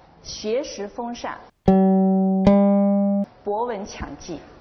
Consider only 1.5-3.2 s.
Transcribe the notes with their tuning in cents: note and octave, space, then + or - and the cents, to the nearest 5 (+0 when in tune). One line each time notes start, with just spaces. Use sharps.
G3 -45
G3 +35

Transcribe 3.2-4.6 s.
博闻强记。